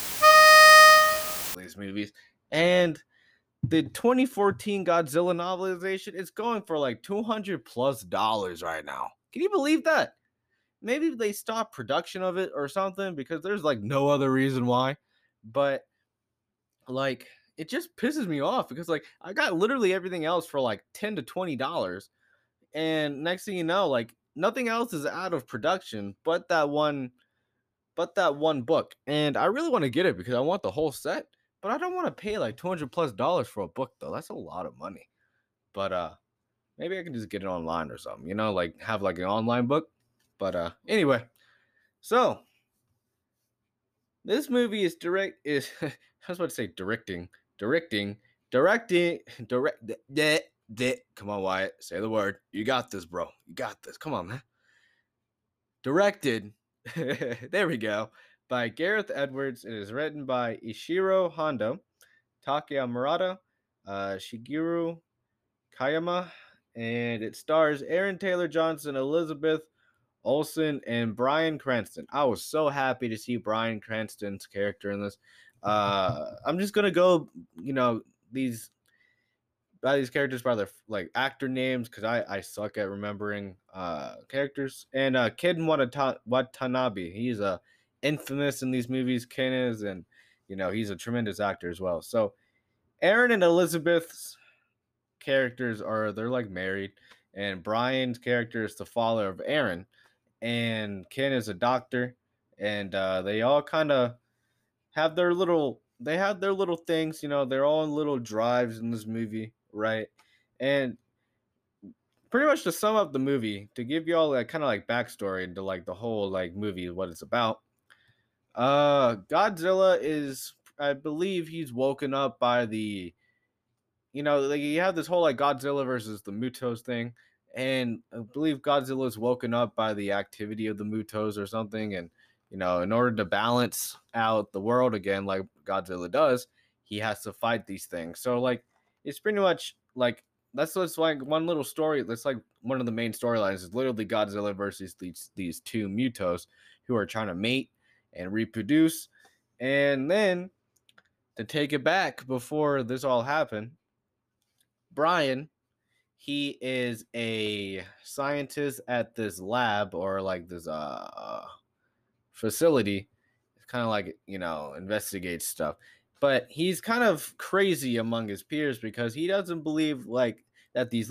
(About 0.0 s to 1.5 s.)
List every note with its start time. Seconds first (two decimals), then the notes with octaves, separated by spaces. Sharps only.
0.24 D#5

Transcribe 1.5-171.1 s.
these movies, and the 2014 Godzilla novelization is going for like 200 plus dollars right now. Can you believe that? Maybe they stopped production of it or something because there's like no other reason why. But like it just pisses me off because like I got literally everything else for like 10 to 20 dollars. And next thing you know, like nothing else is out of production but that one but that one book. And I really want to get it because I want the whole set but I don't want to pay like 200 plus dollars for a book though. That's a lot of money. But uh maybe I can just get it online or something, you know, like have like an online book. But uh anyway, so this movie is direct is I was about to say directing, directing, directing, direct de, de, come on, Wyatt, say the word. You got this, bro. You got this. Come on, man. Directed. there we go by Gareth Edwards. It is written by Ishiro Honda, Takeya Murata, uh, Shigeru Kayama, and it stars Aaron Taylor Johnson, Elizabeth Olsen, and Bryan Cranston. I was so happy to see Bryan Cranston's character in this. Uh, I'm just gonna go, you know, these by these characters by their like actor names because I I suck at remembering uh characters. And uh, Ken Watanabe, he's a infamous in these movies, Ken is, and you know he's a tremendous actor as well. So Aaron and Elizabeth's characters are they're like married, and Bryan's character is the father of Aaron, and Ken is a doctor, and uh, they all kind of have their little they have their little things, you know, they're all little drives in this movie, right? And pretty much to sum up the movie, to give you all like kind of like backstory into like the whole like movie, what it's about. Uh, Godzilla is, I believe, he's woken up by the, you know, like you have this whole like Godzilla versus the Mutos thing, and I believe Godzilla is woken up by the activity of the Mutos or something, and you know, in order to balance out the world again, like Godzilla does, he has to fight these things. So like, it's pretty much like that's what's like one little story. That's like one of the main storylines is literally Godzilla versus these these two Mutos who are trying to mate and reproduce. And then to take it back before this all happened, Bryan, he is a scientist at this lab or like this uh facility. It's kind of like you know investigates stuff but he's kind of crazy among his peers because he doesn't believe like that these